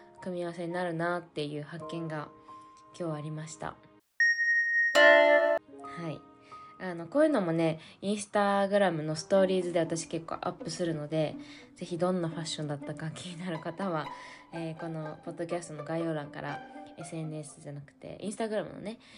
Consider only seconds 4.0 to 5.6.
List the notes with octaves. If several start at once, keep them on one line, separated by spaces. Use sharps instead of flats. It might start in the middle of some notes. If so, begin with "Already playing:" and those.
A#6
D4 F4 D5 E5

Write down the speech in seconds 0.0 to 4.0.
組み合わせになるなっていう発見が今日ありました。